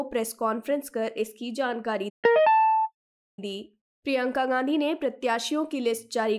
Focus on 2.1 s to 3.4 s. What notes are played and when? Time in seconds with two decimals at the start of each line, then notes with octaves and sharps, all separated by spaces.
2.25 A#4
2.36 D#5
2.46 A5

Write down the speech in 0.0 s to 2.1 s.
प्रेस कॉन्फ्रेंस कर इसकी जानकारी